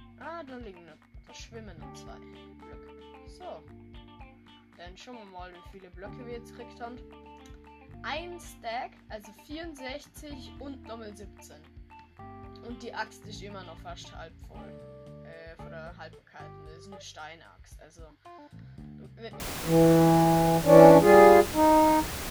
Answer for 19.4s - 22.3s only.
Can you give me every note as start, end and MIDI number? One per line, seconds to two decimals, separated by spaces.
19.64 20.57 52
20.64 20.98 52
20.64 20.98 61
20.64 20.98 62
21.02 21.39 55
21.02 21.39 65
21.02 21.39 68
21.54 21.99 63